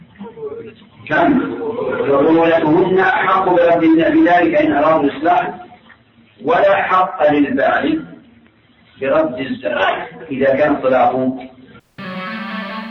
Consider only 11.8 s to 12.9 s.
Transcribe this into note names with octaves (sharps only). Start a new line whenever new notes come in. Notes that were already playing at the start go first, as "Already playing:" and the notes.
G3
F#3
F#3
A3
G3
A3
G3
A3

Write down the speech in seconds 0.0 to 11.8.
كم وبولتهن أحق بذلك إن أرادوا الإصلاح ولا حق للباعث برد الزرع إذا كان طلاقه